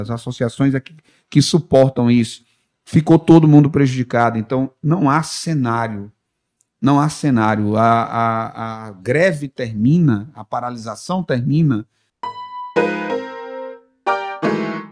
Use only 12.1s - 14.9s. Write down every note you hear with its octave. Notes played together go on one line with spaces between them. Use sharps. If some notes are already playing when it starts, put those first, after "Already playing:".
B5
F3 G#3 D#4 A#4 B4
C4 A#4
G4 D5 G5 A#5 D6 F6
D#3 E3 F#3 G#3 A3